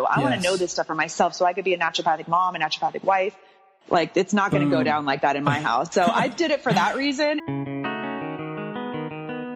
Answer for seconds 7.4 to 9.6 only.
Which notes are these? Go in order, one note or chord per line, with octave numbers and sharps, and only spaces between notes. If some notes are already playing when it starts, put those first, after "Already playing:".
Already playing: E4
C#3
C#3
A3 D#4 F#4
C#4
D#3
D#3
G#3
B3
D#3
D#3
B3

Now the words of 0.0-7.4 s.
I yes. want to know this stuff for myself so I could be a naturopathic mom, a naturopathic wife, like it's not going to go hmm. down like that in my house. So I did it for that reason.